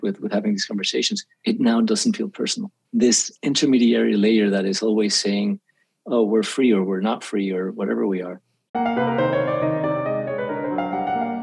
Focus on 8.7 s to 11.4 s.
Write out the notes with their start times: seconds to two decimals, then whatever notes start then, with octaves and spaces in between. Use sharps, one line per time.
8.75 A#3 F#5
8.86 F5
8.96 C3 B4
9.07 A#4
9.18 D#3 C5
9.33 C#5
9.41 C4
9.48 D5
9.62 D#3 D#5
9.84 C3 D5
10.06 G#3 D#5
10.27 G#3 C#5
10.38 B4
10.49 D3 A#4
10.64 C5
10.70 F#3
10.78 F5
10.92 G3 F#5
11.07 F#5
11.15 A#3
11.21 F5